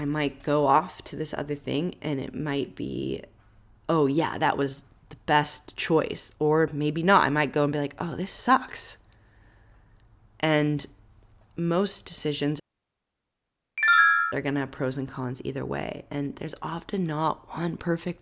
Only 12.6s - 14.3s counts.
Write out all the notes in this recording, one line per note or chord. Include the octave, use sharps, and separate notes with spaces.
D7
A6
F6
E6
G#6